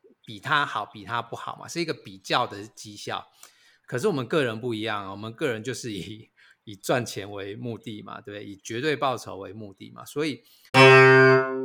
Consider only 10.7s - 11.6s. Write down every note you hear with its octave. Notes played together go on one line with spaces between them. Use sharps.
C3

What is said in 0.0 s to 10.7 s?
比他好，比他不好嘛，是一个比较的绩效。可是我们个人不一样，我们个人就是以以赚钱为目的嘛，对不对？以绝对报酬为目的嘛，所以